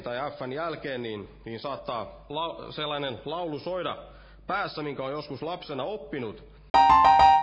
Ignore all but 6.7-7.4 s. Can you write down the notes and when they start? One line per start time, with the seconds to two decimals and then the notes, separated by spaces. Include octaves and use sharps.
6.74 G5 A#5
6.90 A5 C6
7.04 G5 A#5
7.19 G5 A#5